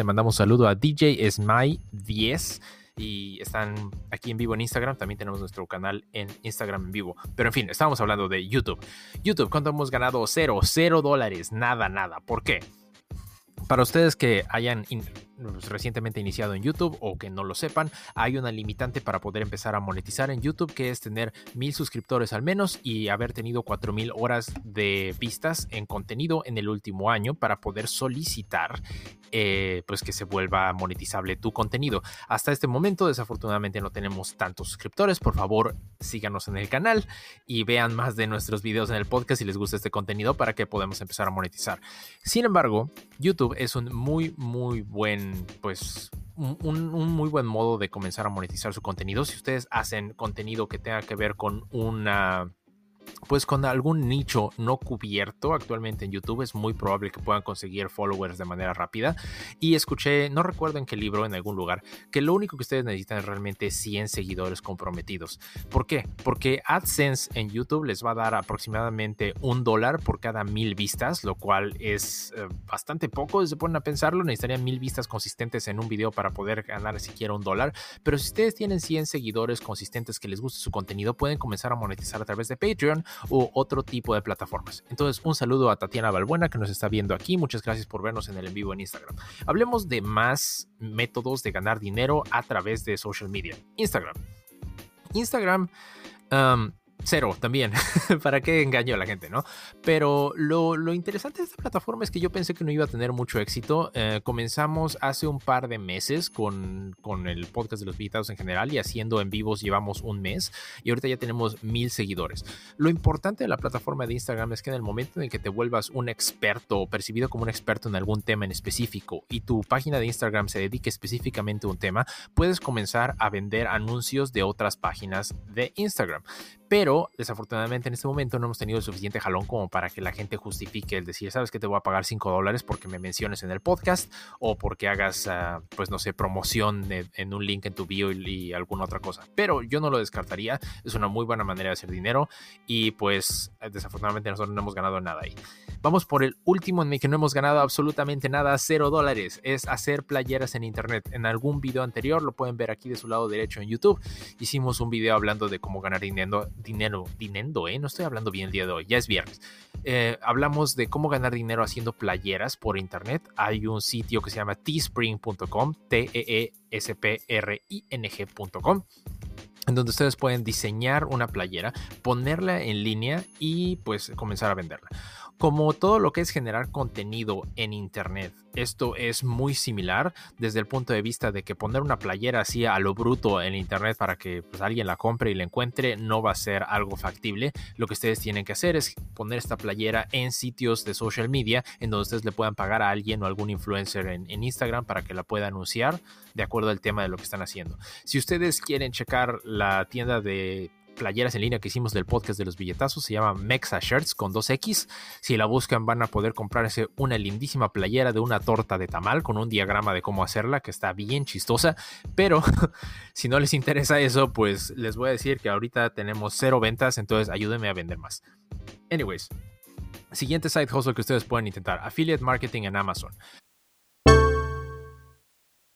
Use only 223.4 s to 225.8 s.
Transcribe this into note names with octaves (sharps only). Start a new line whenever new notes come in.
D2 C3 A4 C#6 G6